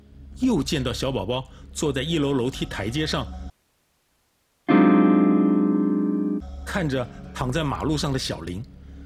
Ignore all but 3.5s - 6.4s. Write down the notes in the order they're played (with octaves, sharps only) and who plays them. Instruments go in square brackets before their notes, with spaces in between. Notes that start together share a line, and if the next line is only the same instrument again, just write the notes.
[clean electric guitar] F#3 G#3 C4 D4 D#4 F4